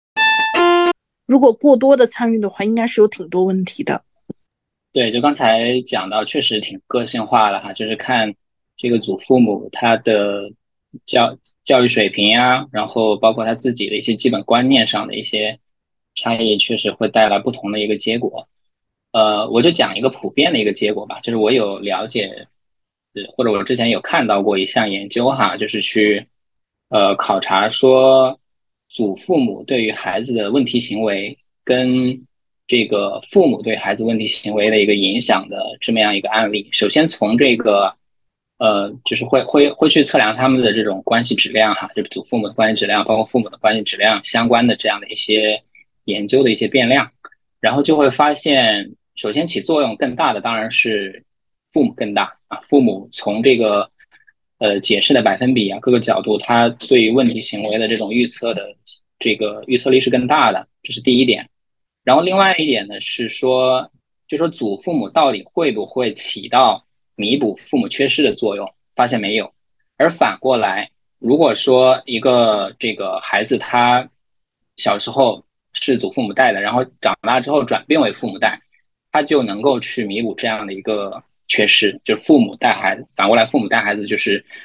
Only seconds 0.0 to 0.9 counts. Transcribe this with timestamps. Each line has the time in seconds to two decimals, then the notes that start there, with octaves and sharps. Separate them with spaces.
0.17 A5
0.54 F4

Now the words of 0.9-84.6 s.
如果过多的参与的话，应该是有挺多问题的。对，就刚才讲到，确实挺个性化的哈，就是看这个祖父母他的。教教育水平啊，然后包括他自己的一些基本观念上的一些差异，确实会带来不同的一个结果。呃，我就讲一个普遍的一个结果吧，就是我有了解，或者我之前有看到过一项研究哈，就是去呃考察说祖父母对于孩子的问题行为跟这个父母对孩子问题行为的一个影响的这么样一个案例。首先从这个。呃，就是会会会去测量他们的这种关系质量哈，就是祖父母的关系质量，包括父母的关系质量相关的这样的一些研究的一些变量，然后就会发现，首先起作用更大的当然是父母更大啊，父母从这个呃解释的百分比啊各个角度，他对于问题行为的这种预测的这个预测力是更大的，这是第一点。然后另外一点呢是说，就说祖父母到底会不会起到弥补父母缺失的作用？发现没有。而反过来，如果说一个这个孩子他小时候是祖父母带的，然后长大之后转变为父母带，他就能够去弥补这样的一个缺失，就是父母带孩子，反过来父母带孩子，就是